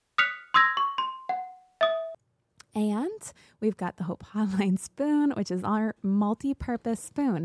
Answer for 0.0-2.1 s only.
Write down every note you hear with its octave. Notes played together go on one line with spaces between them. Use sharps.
D#6 F6 F#6 B6 C#7 F7
C6 D#6 E6 G#6 A#6
C#6
C6
F#5
E5 D#6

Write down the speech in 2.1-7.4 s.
And we've got the Hope Hotline spoon, which is our multi purpose spoon.